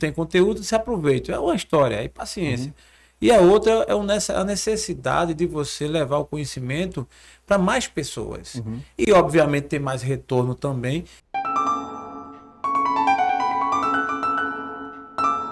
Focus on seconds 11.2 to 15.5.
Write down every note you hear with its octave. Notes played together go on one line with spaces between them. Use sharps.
G5
E6
D6
D6
C#6
C#6
B5
A5
G5
F#5
G5
B5
B5
C#6
D6
E6
F#6
D6
E6
F#6
E6
D6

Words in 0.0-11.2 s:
tem conteúdo, se aproveitam. É uma história, é paciência. Uhum. E a outra é a necessidade de você levar o conhecimento para mais pessoas. Uhum. E, obviamente, ter mais retorno também.